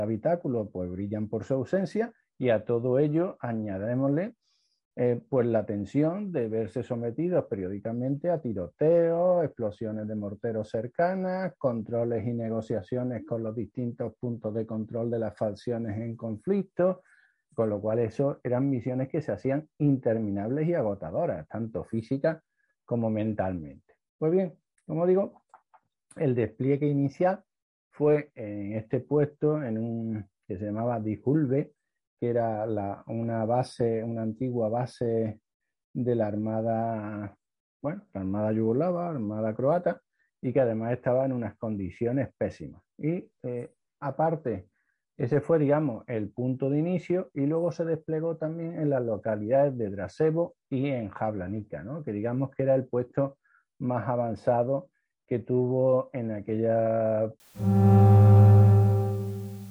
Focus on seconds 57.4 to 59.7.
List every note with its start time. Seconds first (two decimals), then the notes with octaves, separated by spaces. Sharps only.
57.59 G#2 G3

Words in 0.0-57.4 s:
habitáculo pues brillan por su ausencia y a todo ello añadémosle eh, pues la tensión de verse sometidos periódicamente a tiroteos, explosiones de morteros cercanas, controles y negociaciones con los distintos puntos de control de las facciones en conflicto, con lo cual eso eran misiones que se hacían interminables y agotadoras, tanto físicas como mentalmente. Pues bien, como digo, el despliegue inicial fue en este puesto, en un que se llamaba Dijulve, que era una base, una antigua base de la Armada, bueno, la Armada yugoslava, Armada croata, y que además estaba en unas condiciones pésimas. Y eh, aparte, ese fue, digamos, el punto de inicio y luego se desplegó también en las localidades de Drasevo y en Jablanica, ¿no? que digamos que era el puesto más avanzado que tuvo en aquellos